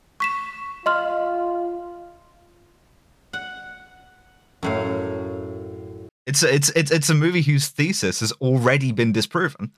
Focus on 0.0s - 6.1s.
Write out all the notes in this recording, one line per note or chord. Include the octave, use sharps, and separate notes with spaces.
C#6 B6 E7
F4 D#5 C6 F6
F#5
F#2 A2 F5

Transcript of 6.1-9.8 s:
It's it's it's it's a movie whose thesis has already been disproven.